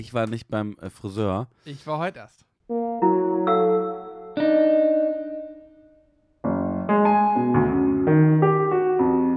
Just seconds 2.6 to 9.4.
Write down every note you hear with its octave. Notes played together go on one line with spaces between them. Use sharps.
A#3
F#3 E4 F#4
A4 F5 F#5 E6
D4 D#4
F#1
G#3
G#5
B2
D2
F#2
D#3
G4
F#4
F2